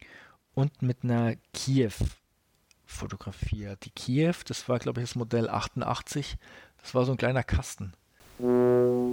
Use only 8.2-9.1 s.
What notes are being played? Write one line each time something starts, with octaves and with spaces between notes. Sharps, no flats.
B2